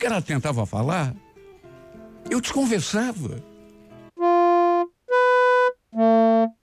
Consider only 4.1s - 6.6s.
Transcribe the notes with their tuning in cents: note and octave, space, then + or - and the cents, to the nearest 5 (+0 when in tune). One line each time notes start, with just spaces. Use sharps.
F4 -5
B4 +15
A3 +45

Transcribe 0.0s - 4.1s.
que ela tentava falar, eu desconversava.